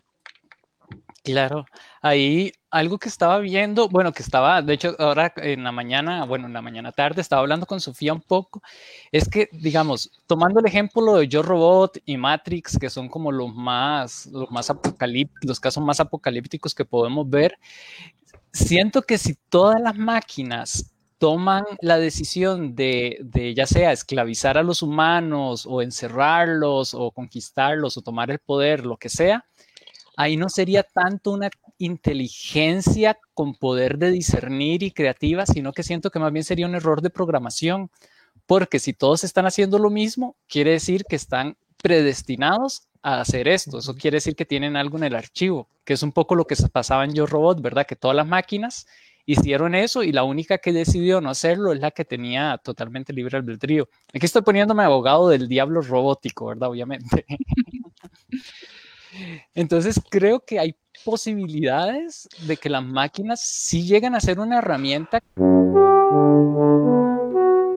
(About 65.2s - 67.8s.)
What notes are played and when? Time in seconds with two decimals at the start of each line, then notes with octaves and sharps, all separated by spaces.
65.39 F#2
65.75 G4
66.13 D3
66.54 D3
66.84 B3
67.34 F#4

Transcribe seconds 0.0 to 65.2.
Claro, ahí algo que estaba viendo, bueno, que estaba, de hecho, ahora en la mañana, bueno, en la mañana tarde, estaba hablando con Sofía un poco, es que, digamos, tomando el ejemplo de Yo Robot y Matrix, que son como los más, los más apocalípticos, los casos más apocalípticos que podemos ver, siento que si todas las máquinas toman la decisión de, de, ya sea esclavizar a los humanos o encerrarlos o conquistarlos o tomar el poder, lo que sea, ahí no sería tanto una inteligencia con poder de discernir y creativa, sino que siento que más bien sería un error de programación, porque si todos están haciendo lo mismo, quiere decir que están predestinados a hacer esto. Eso quiere decir que tienen algo en el archivo, que es un poco lo que pasaba en Yo Robot, ¿verdad? Que todas las máquinas hicieron eso y la única que decidió no hacerlo es la que tenía totalmente libre albedrío. Aquí estoy poniéndome abogado del diablo robótico, ¿verdad? Obviamente. Entonces creo que hay posibilidades de que las máquinas sí lleguen a ser una herramienta